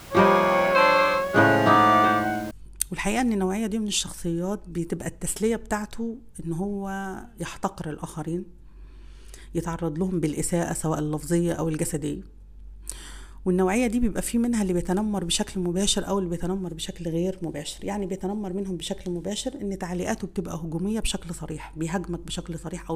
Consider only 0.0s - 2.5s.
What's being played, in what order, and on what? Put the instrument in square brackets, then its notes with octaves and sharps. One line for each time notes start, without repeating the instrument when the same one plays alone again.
[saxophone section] D#2 C3 [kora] F3 G3 D#5 [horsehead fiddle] C#5 [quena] D6
[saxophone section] D4 C5 [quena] E6
[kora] A2 C#3 G#3 [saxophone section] F3 A3 [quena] F#6
[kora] D#4 E4 [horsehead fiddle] F#5 [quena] D6
[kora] C5